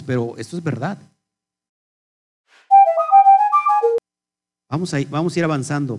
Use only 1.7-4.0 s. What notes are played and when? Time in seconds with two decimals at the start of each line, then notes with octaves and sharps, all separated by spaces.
2.71 G5
2.86 E5
2.99 D#6
3.11 G5
3.25 G5
3.38 G#5
3.52 D6
3.68 G#5
3.82 A#4